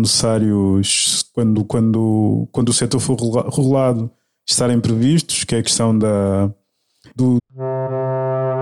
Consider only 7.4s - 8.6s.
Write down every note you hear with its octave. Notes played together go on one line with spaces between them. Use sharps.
C3
C3